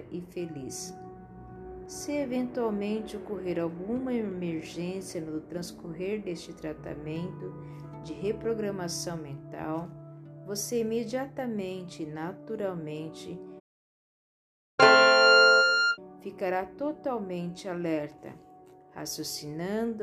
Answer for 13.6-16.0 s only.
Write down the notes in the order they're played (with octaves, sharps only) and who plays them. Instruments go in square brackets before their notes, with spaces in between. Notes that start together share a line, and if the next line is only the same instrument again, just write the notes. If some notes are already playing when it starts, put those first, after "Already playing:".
[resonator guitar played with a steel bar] A3 C4 [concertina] F6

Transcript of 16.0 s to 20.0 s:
ficará totalmente alerta, raciocinando